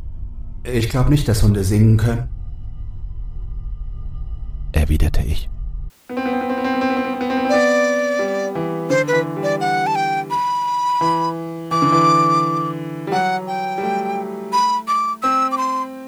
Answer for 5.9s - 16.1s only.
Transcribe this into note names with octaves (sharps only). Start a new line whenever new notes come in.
B3
C4
B3
C4
B3
C4
B3
C4
B3
C4
B3
C4
B3
C4
B3
C4
B3
C4
B3 D5
G3
E3
D3 C5
B4
E3
G3
D5
F#5
A5
G5
B5
E3
E3 D6
D3
E3
G3
F#3 F#5
G5
G3
A3
B5
D6
C4 E6
D6
C6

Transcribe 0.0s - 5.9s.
Ich glaube nicht, dass Hunde singen können. Erwiderte ich,